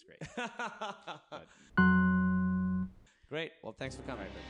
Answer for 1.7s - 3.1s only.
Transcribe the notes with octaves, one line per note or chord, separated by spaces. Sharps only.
F2 F#3 C6 F#6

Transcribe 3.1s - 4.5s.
Great. Well, thanks for coming.